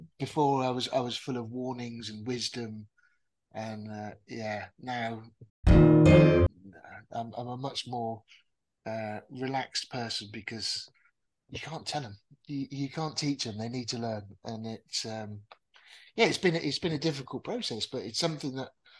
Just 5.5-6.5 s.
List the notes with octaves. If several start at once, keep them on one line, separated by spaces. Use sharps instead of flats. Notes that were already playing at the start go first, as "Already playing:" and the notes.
D2 A#2 D#3
F2 C5 D5 D#5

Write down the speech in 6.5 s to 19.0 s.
uh, I'm, I'm a much more uh, relaxed person because you can't tell them, you, you can't teach them. They need to learn, and it's um, yeah, it's been it's been a difficult process, but it's something that